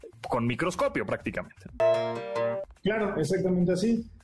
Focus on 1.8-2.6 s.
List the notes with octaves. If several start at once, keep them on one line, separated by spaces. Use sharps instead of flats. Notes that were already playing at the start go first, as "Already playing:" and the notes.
Already playing: A#2 E5
A#3
G3
A#2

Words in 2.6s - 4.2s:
Claro, exactamente así.